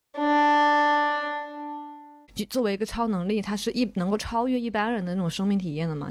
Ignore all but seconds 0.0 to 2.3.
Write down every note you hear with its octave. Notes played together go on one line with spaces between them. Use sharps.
D4